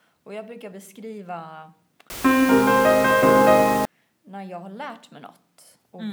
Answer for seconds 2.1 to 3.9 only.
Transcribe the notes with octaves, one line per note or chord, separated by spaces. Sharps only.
C4
C3 G#3 A#4
C5
D#5
C5
C3 D#3 G#3 C5
D#5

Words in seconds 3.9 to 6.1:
när jag har lärt mig något och Mm.